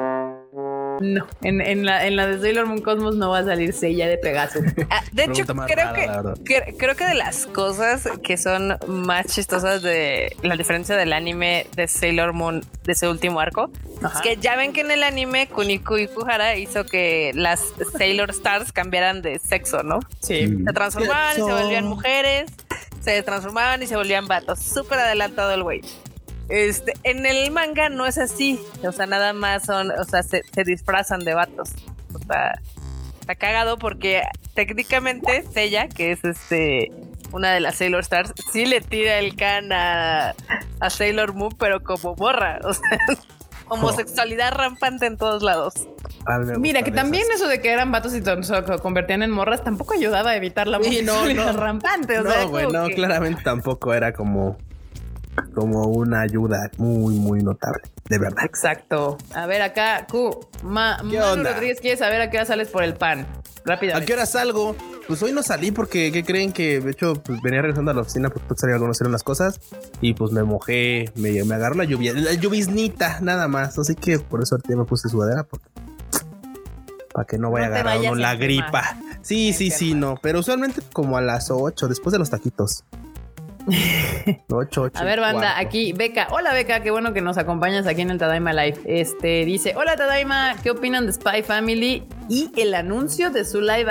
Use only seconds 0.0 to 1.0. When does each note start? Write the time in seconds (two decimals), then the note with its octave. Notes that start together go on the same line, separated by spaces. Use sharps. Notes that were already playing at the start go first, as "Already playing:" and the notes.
Already playing: C3
0.54 C#3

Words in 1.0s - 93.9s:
no. En, en la, en la de Sailor Moon Cosmos no va a salir Sella de Pegaso. Ah, de hecho, creo, rara, que, creo que de las cosas que son más chistosas de la diferencia del anime de Sailor Moon de ese último arco Ajá. es que ya ven que en el anime Kuniko Ikuhara hizo que las Sailor Stars cambiaran de sexo, ¿no? Sí. Mm. Se transformaban y se volvían mujeres, se transformaban y se volvían vatos. Súper adelantado el güey. Este, en el manga no es así. O sea, nada más son, o sea, se, se disfrazan de vatos. O sea, está cagado porque técnicamente Sella, que es este una de las Sailor Stars, sí le tira el can a, a Sailor Moon, pero como borra. O sea, homosexualidad rampante en todos lados. Mira, que también esas. eso de que eran vatos y se convertían en morras tampoco ayudaba a evitar la Sí, no, homosexualidad no. rampante. O sea, No, güey, como no, que- claramente tampoco era como, como una ayuda muy, muy notable, de verdad. Exacto. A ver, acá, Q, Ma, ¿Qué Manu onda? Rodríguez quiere saber a qué hora sales por el pan. ¿A Rápidamente. qué hora salgo? Pues hoy no salí porque, ¿qué creen? Que de hecho pues, venía regresando a la oficina porque salir a conocer unas cosas y pues me mojé, me, me agarró la lluvia, la lluviznita nada más. Así que por eso ahorita me puse sudadera porque para que no vaya No a agarrar uno a la gripa. Sí, sí, sí, no, pero usualmente como a las 8, después de los taquitos. 8, 8. A ver, banda, aquí Beca. Hola, Beca, qué bueno que nos acompañas aquí en el Tadaima Live. Este dice: Hola, Tadaima, ¿qué opinan de Spy Family y el anuncio de su live